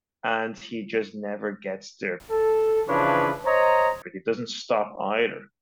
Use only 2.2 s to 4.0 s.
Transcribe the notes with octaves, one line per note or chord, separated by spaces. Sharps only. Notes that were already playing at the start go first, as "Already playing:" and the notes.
A4
C#3 E3 F3 D4 B4 C#5
C5 C#5 D#5 A#5